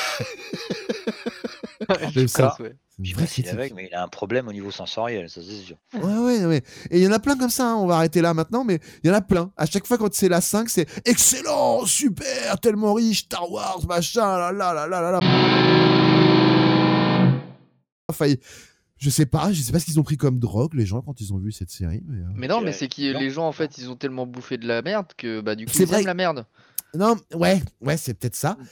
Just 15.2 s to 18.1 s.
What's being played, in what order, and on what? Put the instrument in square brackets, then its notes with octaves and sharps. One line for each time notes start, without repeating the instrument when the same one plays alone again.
[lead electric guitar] C3 F#3